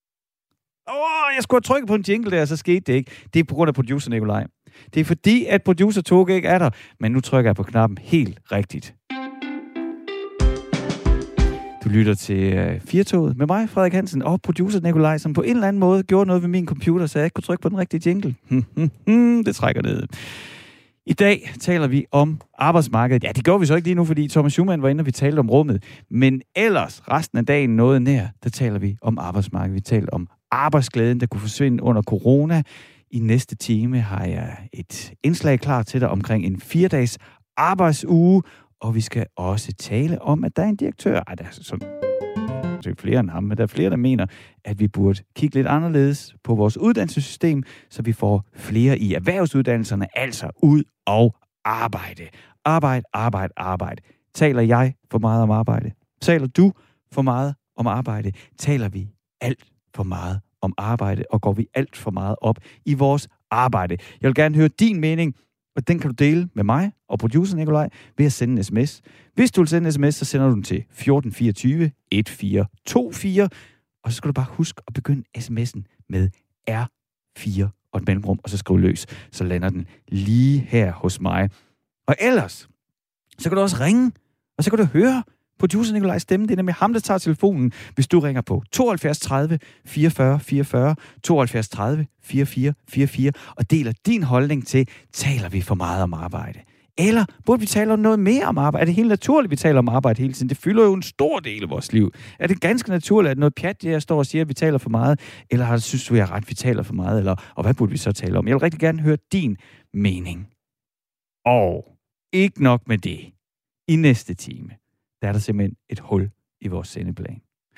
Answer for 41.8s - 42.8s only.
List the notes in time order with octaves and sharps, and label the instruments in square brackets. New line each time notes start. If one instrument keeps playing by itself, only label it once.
[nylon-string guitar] D4
C5
G#4
A3
C3
F3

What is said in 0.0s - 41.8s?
Åh, oh, jeg skulle have trykket på en jingle der, så skete det ikke. Det er på grund af producer Nikolaj. Det er fordi, at producer Toge ikke er der, men nu trykker jeg på knappen helt rigtigt. Du lytter til uh, Firtoget med mig, Frederik Hansen, og producer Nikolaj, som på en eller anden måde gjorde noget ved min computer, så jeg ikke kunne trykke på den rigtige jingle. Hmm, hmm, hmm, det trækker ned. I dag taler vi om arbejdsmarkedet. Ja, det gør vi så ikke lige nu, fordi Thomas Schumann var inde, og vi talte om rummet. Men ellers, resten af dagen noget nær, der taler vi om arbejdsmarkedet. Vi taler om arbejdsglæden, der kunne forsvinde under corona. I næste time har jeg et indslag klar til dig omkring en fire-dages arbejdsuge, og vi skal også tale om, at der er en direktør, ej, der er sådan